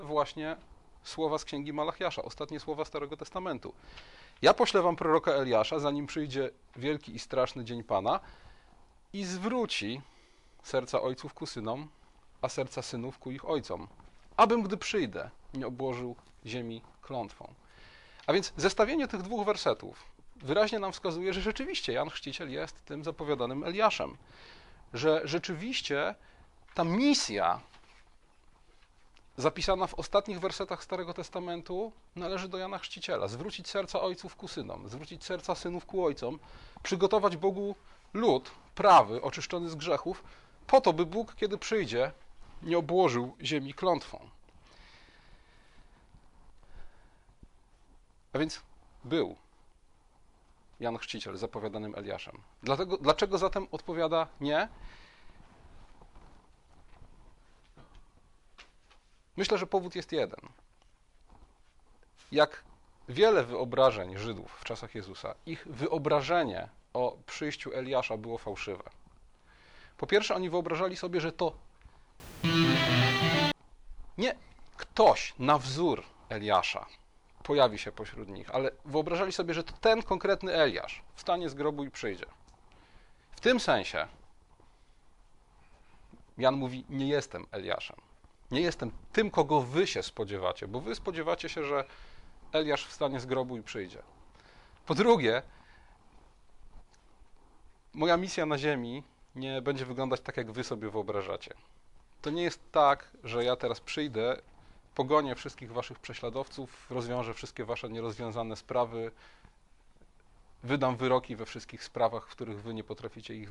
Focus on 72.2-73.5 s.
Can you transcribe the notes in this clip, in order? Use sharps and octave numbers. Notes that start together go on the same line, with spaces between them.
E3
C3
E4
B2
G4
E3
D4